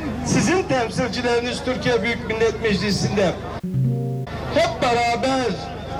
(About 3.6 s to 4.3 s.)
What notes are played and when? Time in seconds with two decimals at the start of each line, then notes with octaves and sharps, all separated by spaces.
3.64 F#3
3.74 C3
3.84 A#3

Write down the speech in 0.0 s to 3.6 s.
sizin temsilcileriniz Türkiye Büyük Millet Meclisi'nde